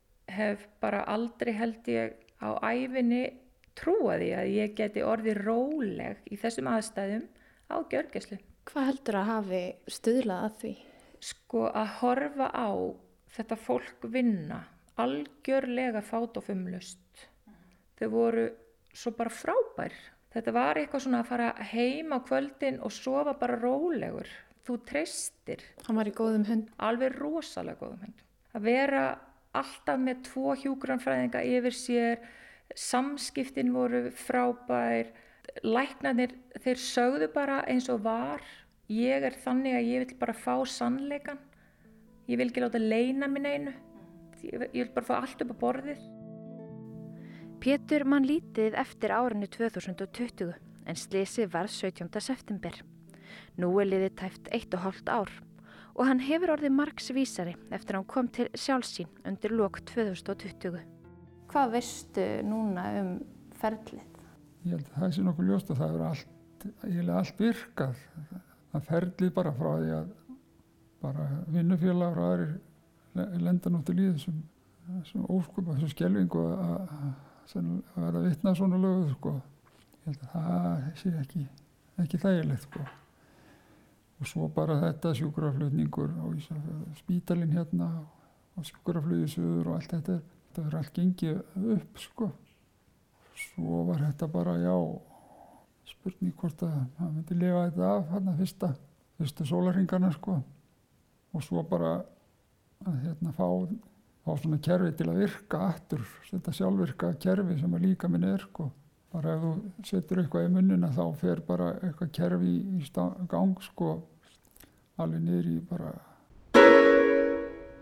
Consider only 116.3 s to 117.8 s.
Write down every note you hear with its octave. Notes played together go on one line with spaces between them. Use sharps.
C#4 E4 G#4 A#4 B4 C#5